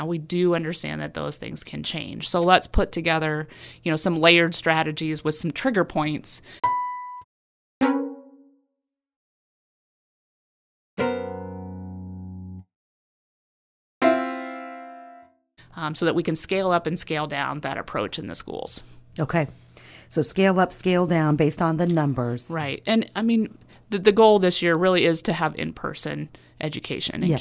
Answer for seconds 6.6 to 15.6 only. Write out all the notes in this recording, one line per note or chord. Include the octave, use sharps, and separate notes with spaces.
B5
C4 C#4 A#4 B4
F#2 B3 A#4 C5 A#5
C4 E4 F4 E5 F5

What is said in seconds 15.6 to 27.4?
um, so that we can scale up and scale down that approach in the schools. Okay. So scale up, scale down based on the numbers. Right. And I mean, the, the goal this year really is to have in person education and Yes.